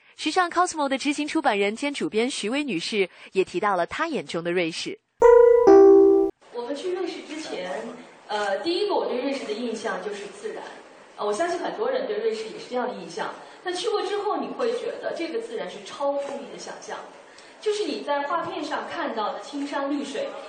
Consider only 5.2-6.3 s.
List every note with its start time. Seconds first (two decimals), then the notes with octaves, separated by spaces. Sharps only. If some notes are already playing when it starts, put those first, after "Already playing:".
5.22 A#4 B4 B5
5.67 E4 G4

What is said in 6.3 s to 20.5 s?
我们去瑞士之前，呃，第一个我对瑞士的印象就是自然。呃，我相信很多人对瑞士也是这样的印象。但去过之后，你会觉得这个自然是超乎你的想象。就是你在画片上看到的青山绿水，